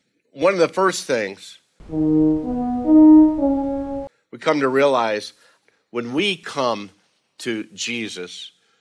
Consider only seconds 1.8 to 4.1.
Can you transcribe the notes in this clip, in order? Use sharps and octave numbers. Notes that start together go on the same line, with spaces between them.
D#3
B3
D#4
C#4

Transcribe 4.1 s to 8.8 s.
we come to realize when we come to Jesus,